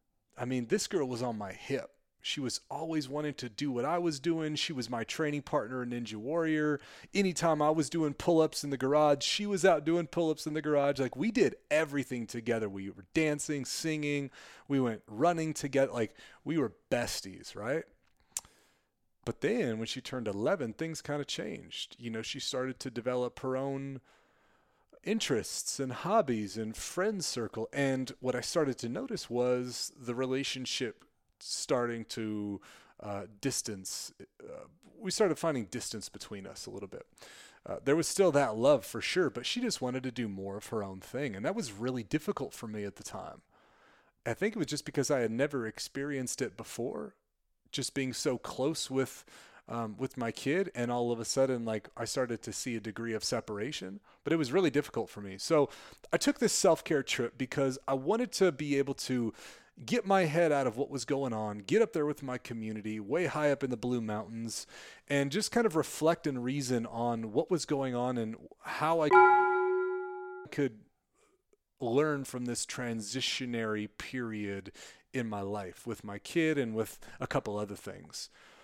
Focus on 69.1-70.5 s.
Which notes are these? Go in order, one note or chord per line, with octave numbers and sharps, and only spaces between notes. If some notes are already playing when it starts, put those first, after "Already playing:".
F#4 G#5 F6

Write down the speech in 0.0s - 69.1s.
I mean, this girl was on my hip. She was always wanting to do what I was doing. She was my training partner in Ninja Warrior. Anytime I was doing pull ups in the garage, she was out doing pull ups in the garage. Like we did everything together. We were dancing, singing, we went running together. Like we were besties, right? But then when she turned 11, things kind of changed. You know, she started to develop her own interests and hobbies and friend circle. And what I started to notice was the relationship starting to uh, distance. Uh, we started finding distance between us a little bit. Uh, there was still that love for sure, but she just wanted to do more of her own thing. And that was really difficult for me at the time. I think it was just because I had never experienced it before, just being so close with um, with my kid, and all of a sudden, like I started to see a degree of separation. But it was really difficult for me. So I took this self care trip because I wanted to be able to get my head out of what was going on, get up there with my community, way high up in the Blue Mountains, and just kind of reflect and reason on what was going on and how I